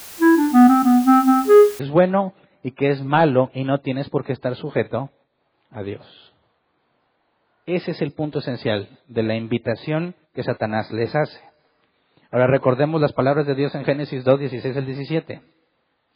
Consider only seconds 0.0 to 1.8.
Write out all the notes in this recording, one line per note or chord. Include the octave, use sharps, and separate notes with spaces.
E4
D4
B3
C4
B3
C4
C4
G#4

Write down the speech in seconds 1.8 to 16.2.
es bueno y qué es malo y no tienes por qué estar sujeto a Dios. Ese es el punto esencial de la invitación que Satanás les hace. Ahora recordemos las palabras de Dios en Génesis 2, 16 al 17.